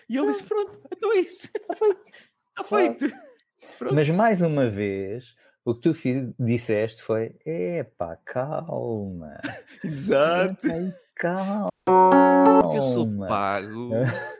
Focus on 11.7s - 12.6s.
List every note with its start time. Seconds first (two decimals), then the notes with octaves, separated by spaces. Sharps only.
11.87 F#3
12.12 C#4
12.45 A4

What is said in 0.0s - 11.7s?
E ele disse: Pronto, então é isso. Está feito. Está feito. Pronto. Mas mais uma vez, o que tu fiz, disseste foi: epá, calma. Exato. Epá, calma.